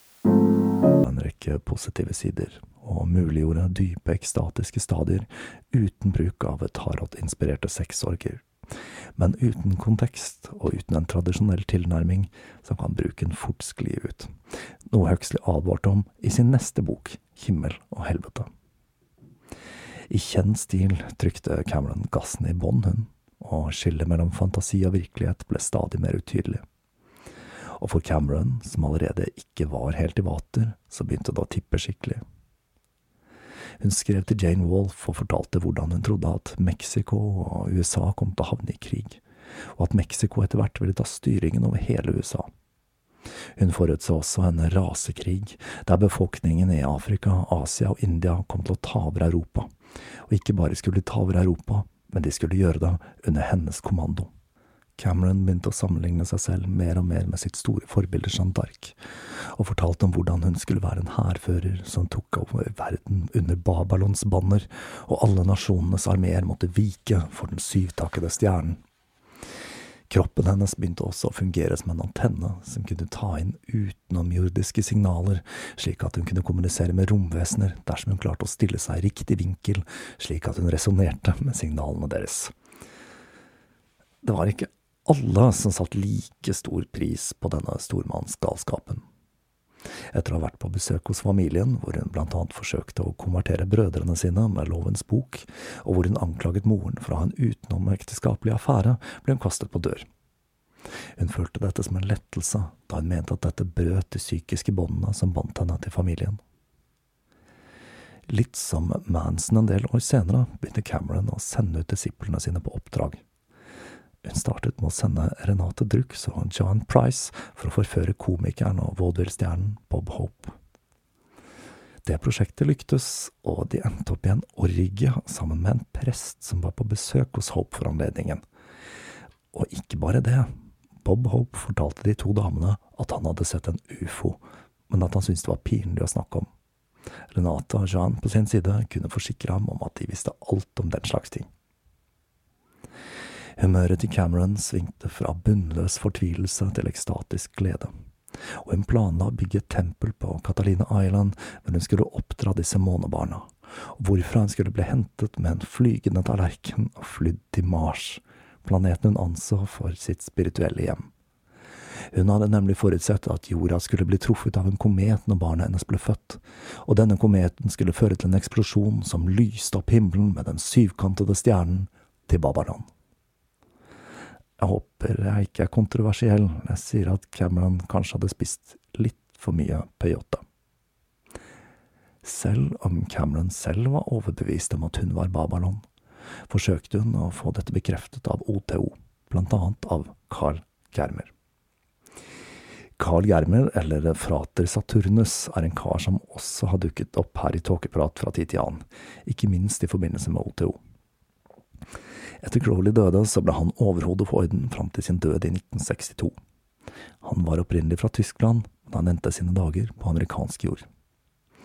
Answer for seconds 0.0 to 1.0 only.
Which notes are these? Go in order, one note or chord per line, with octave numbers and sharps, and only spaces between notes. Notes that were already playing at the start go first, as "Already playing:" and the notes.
G#2 F3 A3 C4
C#3 F3 A3 C#4 D#5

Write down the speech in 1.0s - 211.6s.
en rekke positive sider, og muliggjorde dype ekstatiske stadier uten bruk av et Harald-inspirerte sexorger men uten kontekst og uten en tradisjonell tilnærming så kan bruken fort skli ut, noe Huxley advarte om i sin neste bok, Himmel og helvete. I kjent stil trykte Cameron gassen i bånn, hun, og skillet mellom fantasi og virkelighet ble stadig mer utydelig. Og for Cameron, som allerede ikke var helt i vater, så begynte det å tippe skikkelig. Hun skrev til Jane Wolfe og fortalte hvordan hun trodde at Mexico og USA kom til å havne i krig, og at Mexico etter hvert ville ta styringen over hele USA. Hun forutså også en rasekrig, der befolkningen i Afrika, Asia og India kom til å ta over Europa, og ikke bare skulle ta over Europa, men de skulle gjøre det under hennes kommando. Cameron begynte å sammenligne seg selv mer og mer med sitt store forbilde Jeanne d'Arc, og fortalte om hvordan hun skulle være en hærfører som tok over verden under Babylons banner, og alle nasjonenes armeer måtte vike for den syvtakkede stjernen. Kroppen hennes begynte også å fungere som en antenne som kunne ta inn utenomjordiske signaler, slik at hun kunne kommunisere med romvesener dersom hun klarte å stille seg i riktig vinkel, slik at hun resonnerte med signalene deres. Det var ikke alle som satte like stor pris på denne stormannsgalskapen. Etter å ha vært på besøk hos familien, hvor hun blant annet forsøkte å konvertere brødrene sine med lovens bok, og hvor hun anklaget moren for å ha en utenomekteskapelig affære, ble hun kastet på dør. Hun følte dette som en lettelse, da hun mente at dette brøt de psykiske båndene som bandt henne til familien. Litt som Manson en del år senere begynte Cameron å sende ut disiplene sine på oppdrag. Hun startet med å sende Renate Drux og John Price for å forføre komikeren og vaudeville Bob Hope. Det prosjektet lyktes, og de endte opp i en orgie sammen med en prest som var på besøk hos Hope for anledningen. Og ikke bare det, Bob Hope fortalte de to damene at han hadde sett en ufo, men at han syntes det var pinlig å snakke om. Renate og Jean på sin side kunne forsikre ham om at de visste alt om den slags ting. Humøret til Cameron svingte fra bunnløs fortvilelse til ekstatisk glede, og hun planla å bygge et tempel på Catalina Island hvor hun skulle oppdra disse månebarna, og hvorfra hun skulle bli hentet med en flygende tallerken og flydd til Mars, planeten hun anså for sitt spirituelle hjem. Hun hadde nemlig forutsett at jorda skulle bli truffet av en komet når barnet hennes ble født, og denne kometen skulle føre til en eksplosjon som lyste opp himmelen med den syvkantede stjernen til Babaran. Jeg håper jeg ikke er kontroversiell når jeg sier at Cameron kanskje hadde spist litt for mye peyote. Selv om Cameron selv var overbevist om at hun var Babalon, forsøkte hun å få dette bekreftet av OTO, blant annet av Carl Germer. Carl Germer, eller Frater Saturnus, er en kar som også har dukket opp her i Tåkeprat fra tid til annen, ikke minst i forbindelse med OTO. Etter Crowley døde, så ble han overhode for orden fram til sin død i 1962. Han var opprinnelig fra Tyskland, men han endte sine dager på amerikansk jord.